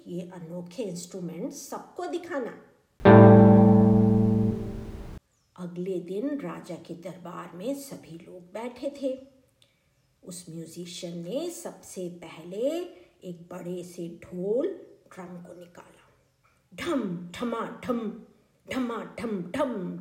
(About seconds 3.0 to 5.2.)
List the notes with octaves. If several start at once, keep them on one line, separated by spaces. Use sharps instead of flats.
A2 G3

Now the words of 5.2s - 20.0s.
अगले दिन राजा के दरबार में सभी लोग बैठे थे। उस म्यूजिशियन ने सबसे पहले एक बड़े से ढोल ड्रम को निकाला। ढम, ढमा ढम ढमा, ढम ढम,